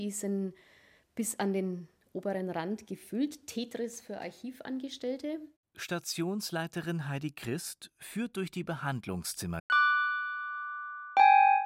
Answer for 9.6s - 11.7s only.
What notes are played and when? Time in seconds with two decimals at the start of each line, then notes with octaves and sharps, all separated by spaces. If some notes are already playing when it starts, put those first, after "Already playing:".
9.70 D6 F#6
11.17 G5 G#5